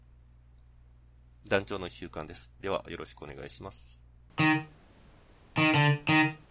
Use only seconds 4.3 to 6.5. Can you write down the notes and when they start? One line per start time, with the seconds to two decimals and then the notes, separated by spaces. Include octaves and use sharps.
4.39 D#3
5.58 D#3
5.74 D3
6.09 D#3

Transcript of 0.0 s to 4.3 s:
団長の一週間です。では、よろしくお願いします。